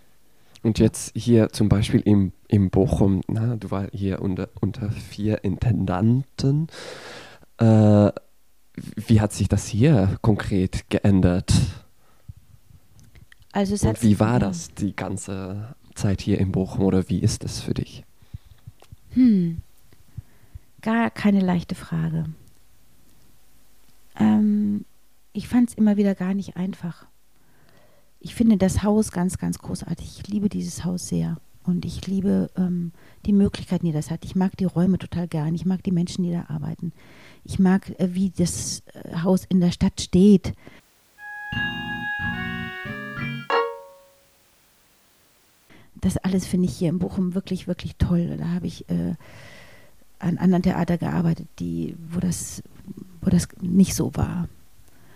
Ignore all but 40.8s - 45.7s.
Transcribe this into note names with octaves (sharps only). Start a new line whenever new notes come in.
G#5
A1 B2 F3 G#6 F7
F1 A#1 F#2
F#4
C3 G#3 D5
C#3 G3 A#3 F6 B6 D7
A#4 C#5